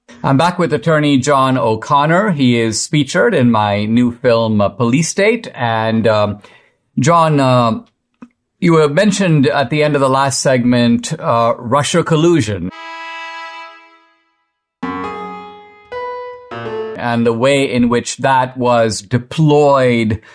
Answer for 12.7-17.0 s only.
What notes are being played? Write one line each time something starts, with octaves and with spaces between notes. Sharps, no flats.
E4 G#4
F#2
G#4
B4
A#2
A3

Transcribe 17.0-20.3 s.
and the way in which that was deployed